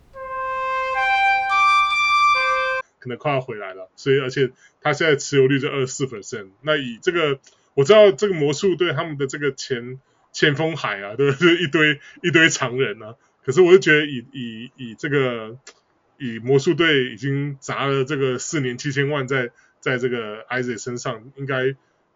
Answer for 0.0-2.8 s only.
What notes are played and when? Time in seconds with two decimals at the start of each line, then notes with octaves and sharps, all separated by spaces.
0.16 C5
0.96 G5
1.51 D6
1.92 D6
2.35 C5